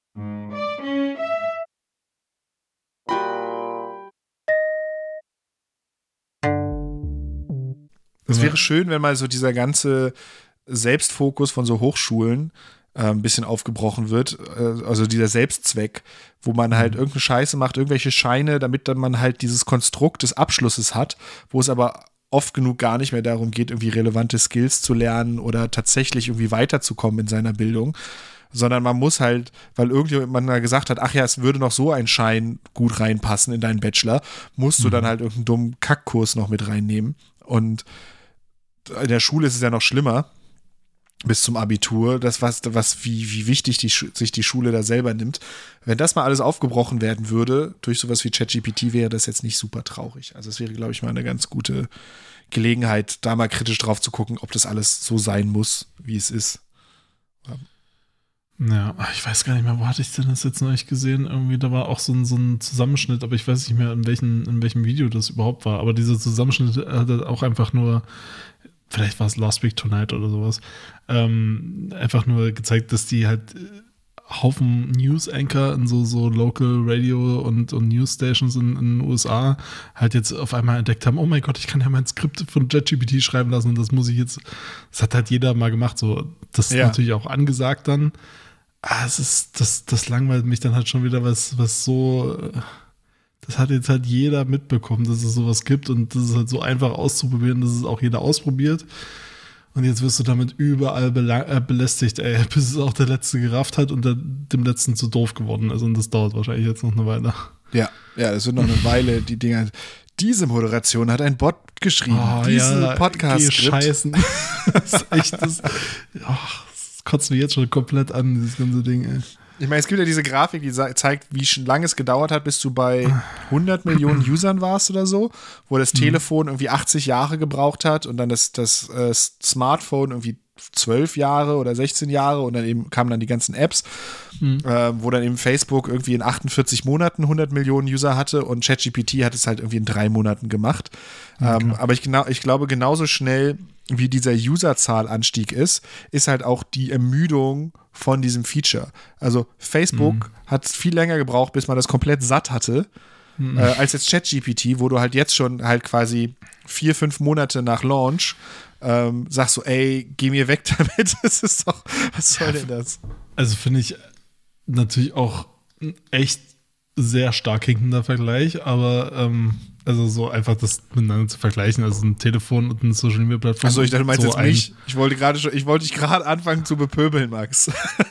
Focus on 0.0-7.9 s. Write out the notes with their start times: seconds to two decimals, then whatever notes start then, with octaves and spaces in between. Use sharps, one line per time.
0.18 G#2
0.53 D5
0.82 C#4
1.18 E5
3.09 A#2 G3 F#4 D#5 G5 B5
4.48 D#5 A#6
6.43 G2 D3
6.72 F#1
7.03 C#2
7.50 C3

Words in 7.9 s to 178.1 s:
es wäre schön, wenn mal so dieser ganze Selbstfokus von so Hochschulen äh, ein bisschen aufgebrochen wird. Äh, also dieser Selbstzweck, wo man halt mhm. irgendeine Scheiße macht, irgendwelche Scheine, damit dann man halt dieses Konstrukt des Abschlusses hat, wo es aber oft genug gar nicht mehr darum geht, irgendwie relevante Skills zu lernen oder tatsächlich irgendwie weiterzukommen in seiner Bildung, sondern man muss halt, weil irgendjemand mal gesagt hat, ach ja, es würde noch so ein Schein gut reinpassen in deinen Bachelor, musst mhm. du dann halt irgendeinen dummen Kackkurs noch mit reinnehmen. Und in der Schule ist es ja noch schlimmer, bis zum Abitur, das was, was wie, wie wichtig die, sich die Schule da selber nimmt. Wenn das mal alles aufgebrochen werden würde, durch sowas wie ChatGPT, wäre das jetzt nicht super traurig. Also es wäre, glaube ich, mal eine ganz gute Gelegenheit, da mal kritisch drauf zu gucken, ob das alles so sein muss, wie es ist. Ja, ich weiß gar nicht mehr, wo hatte ich denn das jetzt noch nicht gesehen? Irgendwie, da war auch so ein, so ein Zusammenschnitt, aber ich weiß nicht mehr, in, welchen, in welchem Video das überhaupt war. Aber dieser Zusammenschnitt hat auch einfach nur vielleicht war es Last Week Tonight oder sowas, ähm, einfach nur gezeigt, dass die halt äh, Haufen News-Anchor in so, so Local Radio und, und News-Stations in, in, den USA halt jetzt auf einmal entdeckt haben, oh mein Gott, ich kann ja mein Skript von JetGPT schreiben lassen und das muss ich jetzt, das hat halt jeder mal gemacht, so, das ist ja. natürlich auch angesagt dann, ah, es ist, das, das langweilt mich dann halt schon wieder, was, was so, äh, das hat jetzt halt jeder mitbekommen, dass es sowas gibt und das ist halt so einfach auszuprobieren, dass es auch jeder ausprobiert. Und jetzt wirst du damit überall äh, belästigt, ey, bis es auch der Letzte gerafft hat und der, dem Letzten zu doof geworden ist. Und das dauert wahrscheinlich jetzt noch eine Weile. Ja, ja, das wird noch eine Weile, die Dinger. Diese Moderation hat ein Bot geschrieben. Oh, Diese ja, Podcast. Scheißen. das ist echt, das, oh, das kotzt mich jetzt schon komplett an, dieses ganze Ding, ey. Ich meine, es gibt ja diese Grafik, die zeigt, wie lange es gedauert hat, bis du bei 100 Millionen Usern warst oder so, wo das mhm. Telefon irgendwie 80 Jahre gebraucht hat und dann das, das äh, Smartphone irgendwie 12 Jahre oder 16 Jahre und dann eben kamen dann die ganzen Apps, mhm. äh, wo dann eben Facebook irgendwie in 48 Monaten 100 Millionen User hatte und ChatGPT hat es halt irgendwie in drei Monaten gemacht. Ja, ähm, aber ich, genau, ich glaube, genauso schnell wie dieser Userzahlanstieg ist, ist halt auch die Ermüdung von diesem Feature. Also Facebook mhm. hat viel länger gebraucht, bis man das komplett satt hatte, mhm. äh, als jetzt ChatGPT, wo du halt jetzt schon halt quasi vier, fünf Monate nach Launch ähm, sagst so, ey, geh mir weg damit. das ist doch, was soll denn das? Also finde ich natürlich auch echt sehr stark hinkender Vergleich, aber ähm, Also so einfach das miteinander zu vergleichen, also ein Telefon und eine Social Media Plattform. Achso, ich dachte, du meinst so jetzt mich. Ich wollte gerade schon, ich wollte dich gerade anfangen zu bepöbeln, Max.